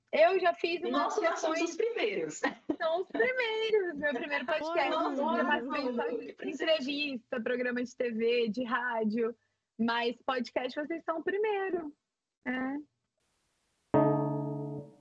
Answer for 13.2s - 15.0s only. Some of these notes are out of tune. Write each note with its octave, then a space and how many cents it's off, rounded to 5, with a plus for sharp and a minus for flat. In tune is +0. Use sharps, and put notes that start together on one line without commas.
D3 -40 A3 -5 D#4 +0